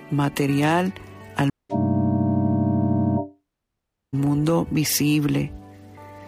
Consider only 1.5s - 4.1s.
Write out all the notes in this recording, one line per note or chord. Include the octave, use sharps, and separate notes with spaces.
G2 C3 G3 A3 A#3 D#4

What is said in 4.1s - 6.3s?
mundo visible.